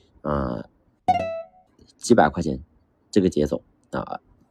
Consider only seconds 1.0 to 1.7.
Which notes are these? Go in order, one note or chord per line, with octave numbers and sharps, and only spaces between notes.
F#5
F5
E5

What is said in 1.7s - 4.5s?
几百块钱这个节奏啊，